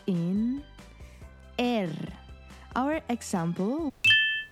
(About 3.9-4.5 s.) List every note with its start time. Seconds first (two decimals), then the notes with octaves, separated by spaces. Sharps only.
4.04 E7
4.07 G7
4.10 A6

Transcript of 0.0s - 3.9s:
in er. Our example